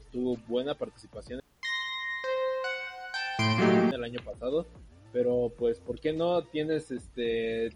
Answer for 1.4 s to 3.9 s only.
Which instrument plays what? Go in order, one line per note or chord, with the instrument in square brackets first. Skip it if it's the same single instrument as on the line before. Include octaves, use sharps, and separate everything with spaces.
[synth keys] C6 A#6
C5
F#5
G5 A5
A2 C6 D7
A#2 F#3 A3 D#4 G4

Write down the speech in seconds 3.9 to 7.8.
el año pasado. Pero pues, ¿por qué no tienes este